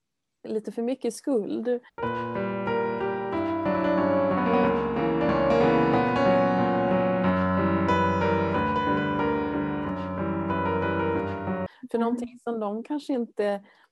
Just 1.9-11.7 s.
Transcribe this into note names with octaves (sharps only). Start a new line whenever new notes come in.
A#4
A#2 B4
G3
A#2 A#4
G3 G4
G2 E4
F#3 D4
E4
D4
G2 C#4
F#3 C#4
B3
A#3
B3
C#2 A#3
C#3 E3 A#3
D4
C#2 C#4
A#3
C#3 E3 B3
A#2 B3
C#4
F#3
A#2
F#3
F#2
E3 G3
F#2 B4
E3 G3 A#4
D2 B4
B4
D3 G3
B4
D2 A#4
D3 G3
F#2
E3 G3
F#2 B4
A#4
E3 G3 B4
A#4
G2
F#3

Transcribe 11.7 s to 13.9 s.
för mm. någonting som de kanske inte